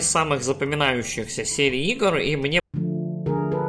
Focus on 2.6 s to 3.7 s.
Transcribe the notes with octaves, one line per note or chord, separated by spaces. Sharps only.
D3 F3 A3
D3 F3 A3 G#4 A#4
A4 B4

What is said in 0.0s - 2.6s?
из самых запоминающихся серий игр, и мне